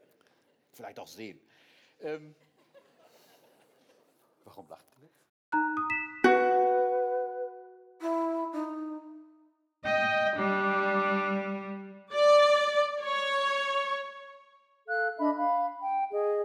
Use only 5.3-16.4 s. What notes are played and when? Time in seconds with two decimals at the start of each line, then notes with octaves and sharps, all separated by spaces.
5.52 D#4 A#5 F#6
5.77 D#6
5.90 B6 E7
6.24 F#4 B4
8.01 E4
8.53 D#4
9.86 D#5 G5
10.38 G3 D4
12.13 D5
13.02 C#5
14.87 A4 F5 F#6
15.19 D4 D#5 E5 B5
15.37 F5 B5
15.82 G5
16.12 G#4 D#5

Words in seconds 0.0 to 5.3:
vielleicht auch sehen. Ähm, warum lacht ihr?